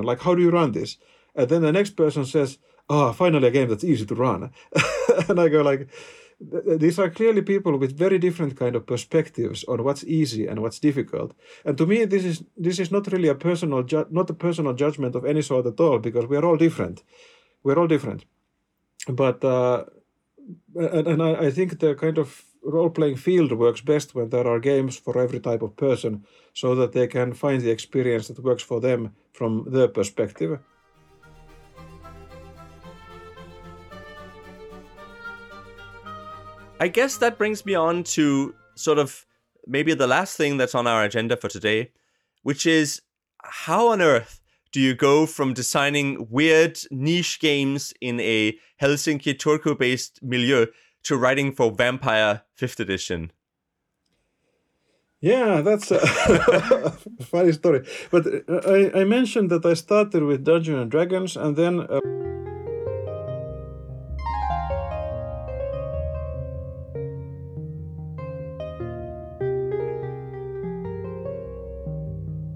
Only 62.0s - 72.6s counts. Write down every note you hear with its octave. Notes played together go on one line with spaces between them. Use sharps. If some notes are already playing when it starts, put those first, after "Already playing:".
G4
C3 F4
F4
F2 G4
F2 G#4
D#3 A#4
A#4
G2 C5
D#3 D#5
C3 D#5
C2
C2
C3
C#2
C6
A#5
C#2 G#5
G5
D#3 F5
F2 C#5
D#3 D#5
A#2
C2
C2 C5
C#5
C#3 D#5
D#2 C#5
D#2 C5
C3
F2
F2
C#3 A#4
F2
F2
D#3
F2
D#3
C#3 C5
D#2
D#2 D#5
A#2 F4
C2
C2
C3 G4
C2
G#4
C2 A#4
G#4
C3 G4
C2
G4
C2
G4
F3 G#4
G2 A#4
F3 C5
C3 C#5
C2
C2
D#3
G2
D#3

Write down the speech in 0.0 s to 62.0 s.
Like, how do you run this? And then the next person says, oh, finally a game that's easy to run. and I go like, these are clearly people with very different kind of perspectives on what's easy and what's difficult. And to me, this is this is not really a personal ju- not a personal judgment of any sort at all because we are all different. We're all different. But uh, and, and I, I think the kind of role playing field works best when there are games for every type of person, so that they can find the experience that works for them from their perspective. I guess that brings me on to sort of maybe the last thing that's on our agenda for today, which is how on earth do you go from designing weird niche games in a Helsinki Turku based milieu to writing for Vampire 5th edition? Yeah, that's a funny story. But uh, I, I mentioned that I started with Dungeons and Dragons, and then, uh,